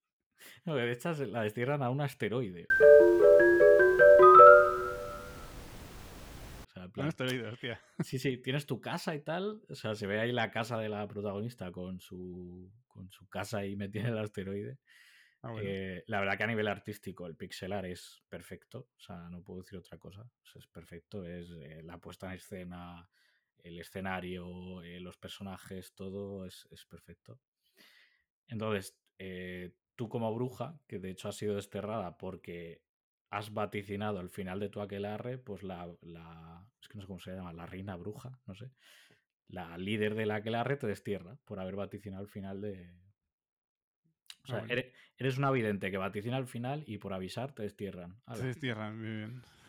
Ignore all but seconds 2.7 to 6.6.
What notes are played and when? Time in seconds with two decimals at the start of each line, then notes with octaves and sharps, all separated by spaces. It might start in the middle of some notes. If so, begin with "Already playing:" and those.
Already playing: G6
2.80 A4 D5
3.00 F4
3.20 G#4 B4 D5
3.40 F4 G#6
3.60 G#4 B4 D5
3.79 F#4 G6
3.99 B4 D5 G6
4.19 F#4 D#6
4.35 B4 D5 E6
4.47 F6